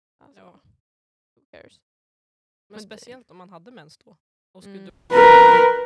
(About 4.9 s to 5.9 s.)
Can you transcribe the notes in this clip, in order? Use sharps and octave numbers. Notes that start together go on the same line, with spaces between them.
A#4 B4